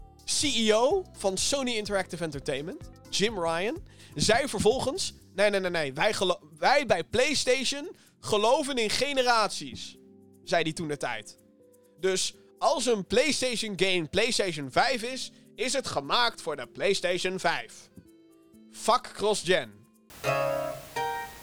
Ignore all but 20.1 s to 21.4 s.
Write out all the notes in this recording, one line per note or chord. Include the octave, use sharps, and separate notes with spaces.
C#3 D#4 C#5 E5
A#4 G5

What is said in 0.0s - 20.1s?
CEO van Sony Interactive Entertainment, Jim Ryan, zei vervolgens: Nee, nee, nee, nee. Wij, wij bij PlayStation geloven in generaties. Zei hij toen de tijd. Dus als een PlayStation game PlayStation 5 is, is het gemaakt voor de PlayStation 5. Fuck cross-gen.